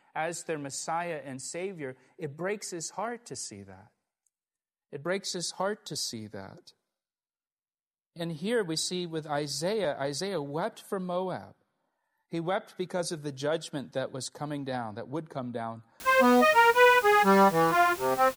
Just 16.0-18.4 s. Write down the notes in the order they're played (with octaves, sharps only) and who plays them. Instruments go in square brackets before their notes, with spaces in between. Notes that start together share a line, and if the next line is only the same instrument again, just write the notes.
[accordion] C5
B3
D#5
A#4
B4
G#4
G3
E3
F4
C3
C4